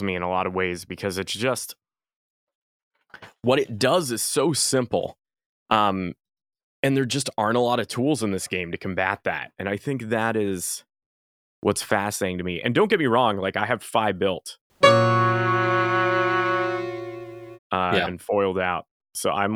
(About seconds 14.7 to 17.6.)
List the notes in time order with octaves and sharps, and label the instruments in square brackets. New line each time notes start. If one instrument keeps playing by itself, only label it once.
[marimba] A#2 A#3 D6 [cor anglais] F#3 [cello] F4 F#4 [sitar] C#5